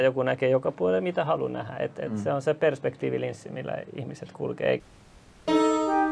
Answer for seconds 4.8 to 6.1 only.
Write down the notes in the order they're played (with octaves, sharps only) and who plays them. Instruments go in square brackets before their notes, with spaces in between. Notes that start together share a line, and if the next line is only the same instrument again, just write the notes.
[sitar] D#4 [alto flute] A4
[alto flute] G4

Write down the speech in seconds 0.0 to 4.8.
joku näkee joka puolella mitä haluaa nähdä. Et, et mm. Se on se perspektiivilinssi, millä ihmiset kulkee.